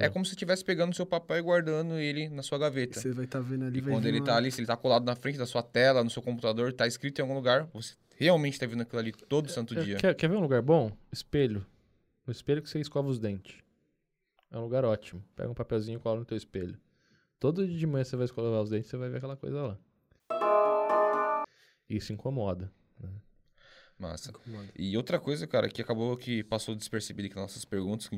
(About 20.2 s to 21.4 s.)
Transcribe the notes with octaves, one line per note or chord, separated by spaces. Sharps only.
E5
G#3 D5
D4
G#3 D5
D4